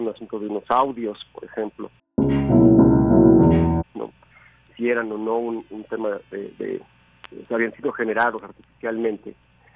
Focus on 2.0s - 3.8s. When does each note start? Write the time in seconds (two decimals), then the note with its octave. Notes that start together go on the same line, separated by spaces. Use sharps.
2.18 C#2
2.48 B2 F#3 A#3 E4
2.79 C#2
3.09 B2 F#3 A#3 E4
3.39 E2